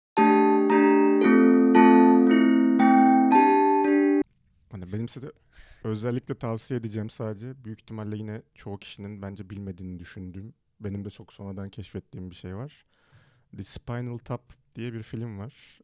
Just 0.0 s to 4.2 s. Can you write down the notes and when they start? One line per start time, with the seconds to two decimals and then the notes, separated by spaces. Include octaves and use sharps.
0.17 A3 D4 G4 A5
0.70 A3 D4 G4 A#5
1.21 A3 C4 F4 A4
1.75 A3 C4 F4 A4 A5
2.27 A3 C4 E4
2.79 A3 C4 E4 G5
3.31 D4 G4 A5
3.84 D4 G4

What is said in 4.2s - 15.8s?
hani benim size özellikle tavsiye edeceğim sadece büyük ihtimalle yine çoğu kişinin bence bilmediğini düşündüğüm benim de çok sonradan keşfettiğim bir şey var. The Spinal Tap diye bir film var.